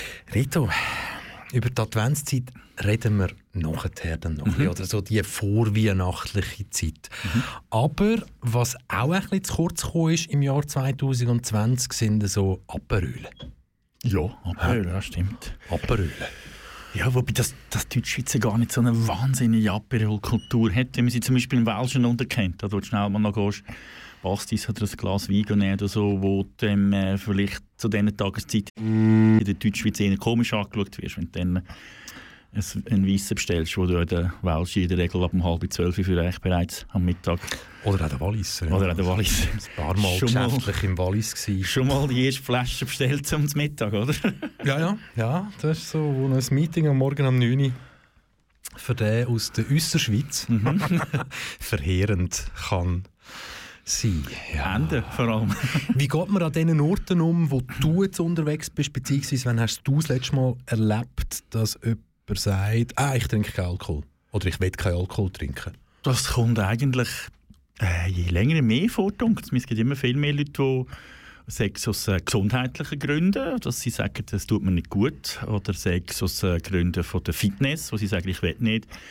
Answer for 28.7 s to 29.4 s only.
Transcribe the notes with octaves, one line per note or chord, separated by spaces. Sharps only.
A2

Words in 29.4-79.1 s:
in der Deutschschweiz eher komisch angeschaut wirst, wenn du dann ein, ein Weissen bestellst, wo du der Welsch in der Regel ab um halb zwölf für euch bereits am Mittag. Oder auch der Wallis. Ja. Oder auch der Wallis. Ein paar Mal schon geschäftlich mal, im Wallis gewesen. Schon mal die erste Flasche bestellt zum Mittag, oder? ja, ja, ja. Das ist so, wo ein Meeting am Morgen um 9 Uhr für den aus der Österschweiz mhm. verheerend kann sein. Ja. Ende vor allem. Wie geht man an diesen Orten um, wo du jetzt unterwegs bist, beziehungsweise wann hast du das letzte Mal erlebt, dass jemand sagt, ah, ich trinke keinen Alkohol oder ich will keinen Alkohol trinken? Das kommt eigentlich äh, je länger mehr vor. Es gibt immer viel mehr Leute, die sei es aus äh, gesundheitlichen Gründen, dass sie sagen, das tut mir nicht gut, oder sei es aus äh, Gründen von der Fitness, wo sie sagen, ich will nicht,